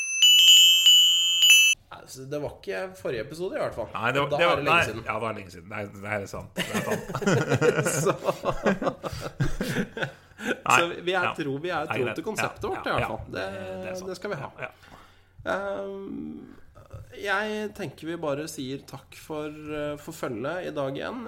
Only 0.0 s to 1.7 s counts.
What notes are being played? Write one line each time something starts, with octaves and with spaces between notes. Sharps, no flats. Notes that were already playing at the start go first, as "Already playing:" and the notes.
Already playing: E7
F#7
G7
F#7
G7
F#7
F#7
E7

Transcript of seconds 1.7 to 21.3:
Altså, det var ikke forrige episode, i hvert fall. Nei, det var, da det var, er det lenge nei, siden. Ja, det var lenge siden. Nei, det er sant. Det er sant. Nei, Så vi er ja. tro, vi er tro til konseptet Ja, vårt, i hvert ja. fall. Det, Det skal vi ha. Ja, Ehm, jeg tenker vi bare sier takk for, eh, for følget i dag igjen.